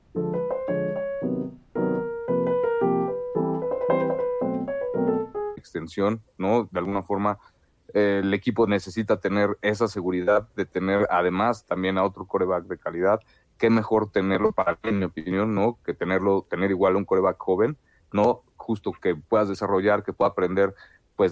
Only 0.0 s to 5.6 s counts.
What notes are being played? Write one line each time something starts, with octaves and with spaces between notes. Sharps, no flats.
D3 F3 G#3 A4
B4
C5
D3 F3 G#3 C#5
C#5
C3 D#3 F#3 B3
C3 D#3 F#3 B3 A#4
C3 F3 A#3 B4
B4
A#4
C3 F3 A#3 G4
B4
E3 G3 C4 A4
B4
C5
B4
E3 G3 C4 C5
B4
C5
B4
B2 F#3 A3 C4 C5
C#5
B4
B2 F#3 A3 C4 A#4
A4
G#4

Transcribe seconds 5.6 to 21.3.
extensión, ¿no? De alguna forma el equipo necesita tener esa seguridad de tener además también a otro coreback de calidad. Qué mejor tenerlo para mí, en mi opinión, ¿no? Que tenerlo, tener igual un coreback joven, ¿no? Justo que puedas desarrollar, que pueda aprender pues